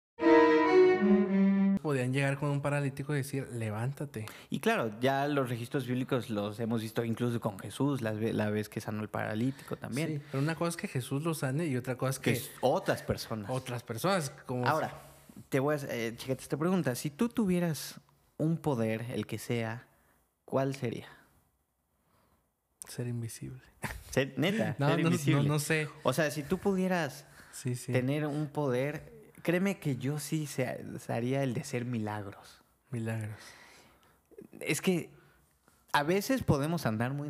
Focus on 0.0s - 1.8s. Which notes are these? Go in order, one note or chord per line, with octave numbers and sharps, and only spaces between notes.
D#4 E4 A#4
D#3 F#4
G#3
G3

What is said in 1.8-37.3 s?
podían llegar con un paralítico y decir, levántate. Y claro, ya los registros bíblicos los hemos visto incluso con Jesús, la, ve- la vez que sanó el paralítico también. Sí, pero una cosa es que Jesús lo sane y otra cosa es Que que otras personas. otras personas, como Ahora, te voy a eh, chécate esta pregunta. Si tú tuvieras un poder, el que sea, ¿cuál sería? ser invisible. Ser- neta, No, ser no, invisible. no, no sé. O sea, si tú pudieras Sí, sí. tener un poder, créeme que yo sí se, se haría el de hacer milagros. Milagros. Es que a veces podemos andar muy